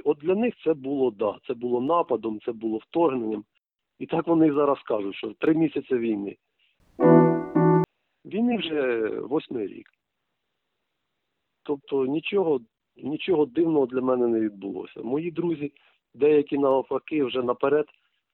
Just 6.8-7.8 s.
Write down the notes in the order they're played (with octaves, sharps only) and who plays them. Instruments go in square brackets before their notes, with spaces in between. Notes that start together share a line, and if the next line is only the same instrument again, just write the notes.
[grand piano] E3 D4 F#4 [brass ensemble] B3 E4
[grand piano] E3 D4 F#4